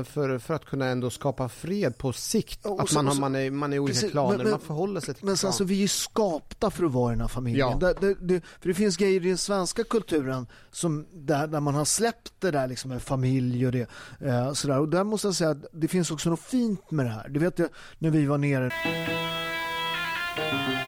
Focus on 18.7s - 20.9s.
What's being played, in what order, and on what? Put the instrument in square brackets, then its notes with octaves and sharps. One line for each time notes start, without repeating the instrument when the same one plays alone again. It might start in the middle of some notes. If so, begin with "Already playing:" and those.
Already playing: [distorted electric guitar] E4
[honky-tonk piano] E3
[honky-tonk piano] E3 [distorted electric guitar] E4
[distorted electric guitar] F4
E4
F4
[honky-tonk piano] D#3 [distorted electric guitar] F4
[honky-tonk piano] C#3
C3